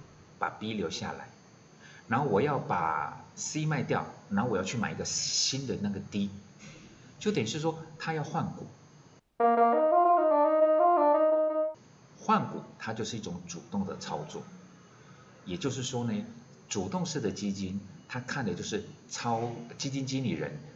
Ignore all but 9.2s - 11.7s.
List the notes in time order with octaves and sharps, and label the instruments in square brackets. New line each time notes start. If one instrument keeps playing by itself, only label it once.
[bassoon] A#3
A#3
D#4
F4
F4
D#4
D4
D#4
D#4
F4
D4
D#4
D#4
D#4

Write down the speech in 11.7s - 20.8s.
换股它就是一种主动的操作，也就是说呢，主动式的基金。它看的就是操基金经理人、